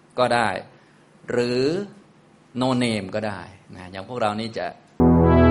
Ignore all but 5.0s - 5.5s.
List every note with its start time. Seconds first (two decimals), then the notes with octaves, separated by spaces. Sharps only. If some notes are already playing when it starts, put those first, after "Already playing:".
Already playing: E2 B2
5.15 E4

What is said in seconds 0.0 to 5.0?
ก็ได้หรือโนเนมก็ได้นะอย่างพวกเรานี่จะ